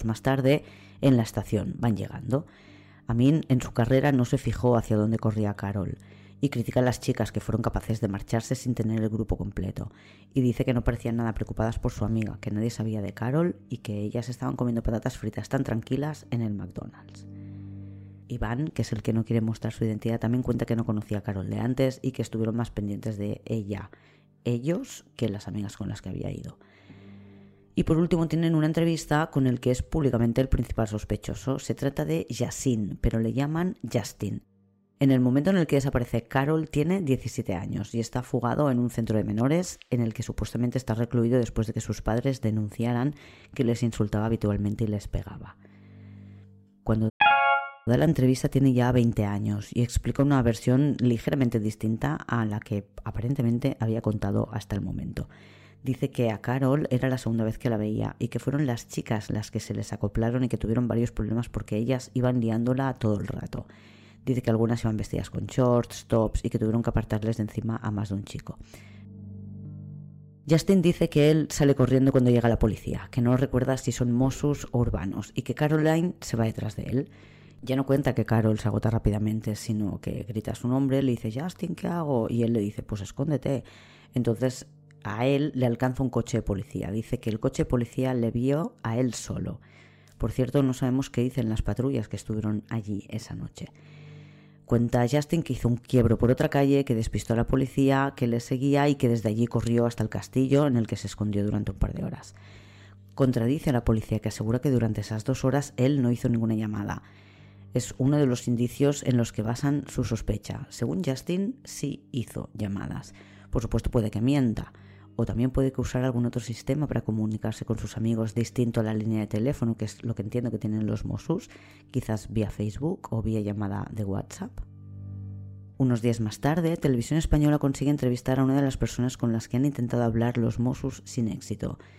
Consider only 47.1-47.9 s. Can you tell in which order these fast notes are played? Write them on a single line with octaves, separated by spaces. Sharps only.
G#5 F5 C#5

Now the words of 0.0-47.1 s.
más tarde en la estación, van llegando. Amin en su carrera no se fijó hacia dónde corría Carol y critica a las chicas que fueron capaces de marcharse sin tener el grupo completo. Y dice que no parecían nada preocupadas por su amiga, que nadie sabía de Carol y que ellas estaban comiendo patatas fritas tan tranquilas en el McDonald's. Iván, que es el que no quiere mostrar su identidad, también cuenta que no conocía a Carol de antes y que estuvieron más pendientes de ella, ellos, que las amigas con las que había ido. Y por último tienen una entrevista con el que es públicamente el principal sospechoso. Se trata de Yasin, pero le llaman Justin. En el momento en el que desaparece Carol tiene 17 años y está fugado en un centro de menores en el que supuestamente está recluido después de que sus padres denunciaran que les insultaba habitualmente y les pegaba. Cuando